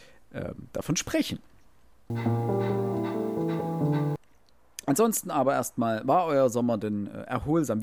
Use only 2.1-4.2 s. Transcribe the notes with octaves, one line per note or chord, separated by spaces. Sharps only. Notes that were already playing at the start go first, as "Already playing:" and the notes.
Already playing: A#2
A#2
G3
G3
E4
A3
E3
E3
D3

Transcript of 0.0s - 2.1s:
ähm, davon sprechen.